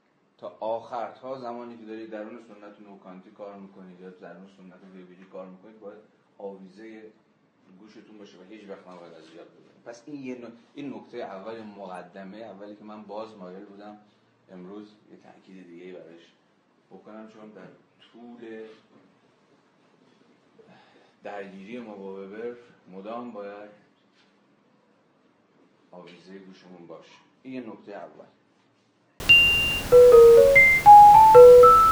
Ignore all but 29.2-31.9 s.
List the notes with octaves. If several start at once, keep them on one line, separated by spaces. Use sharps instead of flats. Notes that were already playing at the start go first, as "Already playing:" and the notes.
F7
B4
A#4
C#5
C7
G#5
A5
B4
E6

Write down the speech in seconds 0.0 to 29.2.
تا آخر تا زمانی که دارید درون سنت نوکانتی کار می‌کنید یا درون سنت ویبیلی کار می‌کنید باید آویزه گوشتون باشه و هیچ وقت نباید از یاد ببرید پس این این نکته اول مقدمه اولی که من باز مایل بودم امروز یه تاکید دیگه برش بکنم چون در طول درگیری ما با وبر مدام باید آویزه گوشمون باشه. این نکته اول.